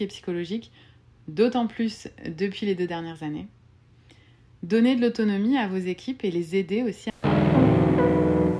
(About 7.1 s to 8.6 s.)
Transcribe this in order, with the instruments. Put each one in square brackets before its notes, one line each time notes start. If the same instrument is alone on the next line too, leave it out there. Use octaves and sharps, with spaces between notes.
[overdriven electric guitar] B1 E2 [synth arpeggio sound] D3 G#3
[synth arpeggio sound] A#2 C4
B4